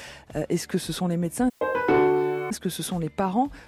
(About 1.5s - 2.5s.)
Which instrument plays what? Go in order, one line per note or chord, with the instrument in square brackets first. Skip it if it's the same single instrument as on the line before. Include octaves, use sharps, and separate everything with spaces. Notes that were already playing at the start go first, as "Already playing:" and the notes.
[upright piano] C5
B4
D3 F#4 A4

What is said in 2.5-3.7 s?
Est-ce que ce sont les parents?